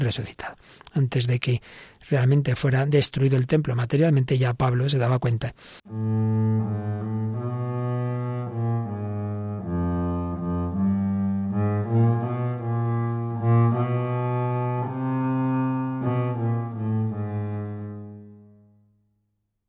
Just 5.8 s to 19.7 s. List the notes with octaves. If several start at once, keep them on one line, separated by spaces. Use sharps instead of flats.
A2
G#2
A2
B2
A#2
G#2
F2
F2
G2
G#2
A#2
B2
A#2
A#2
B2
C3
B2
A#2
A2
G#2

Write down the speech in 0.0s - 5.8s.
resucitado. Antes de que realmente fuera destruido el templo materialmente, ya Pablo se daba cuenta